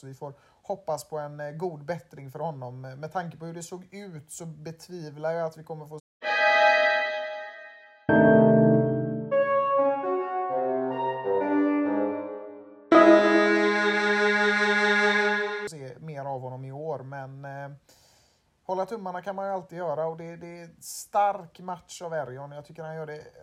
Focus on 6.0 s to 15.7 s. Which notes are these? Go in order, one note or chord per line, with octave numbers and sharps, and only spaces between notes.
D#5 E5 G#5 G6 B6
C3 D#3 A3 D4 D#4 G6
C#5
C#4
F#4
C3
A#5
G2
D4
G#2
G#3 E4 D#5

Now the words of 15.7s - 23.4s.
se mer av honom i år. Men eh, hålla tummarna kan man ju alltid göra och det, det är stark match av Erion. Jag tycker han gör det